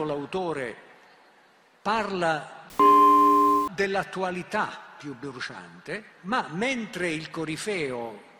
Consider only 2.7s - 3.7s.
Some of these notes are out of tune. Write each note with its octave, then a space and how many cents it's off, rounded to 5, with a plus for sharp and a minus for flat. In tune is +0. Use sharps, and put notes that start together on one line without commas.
D4 +0 G#4 -25 C6 +0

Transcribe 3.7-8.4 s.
dell'attualità più bruciante, ma mentre il corifeo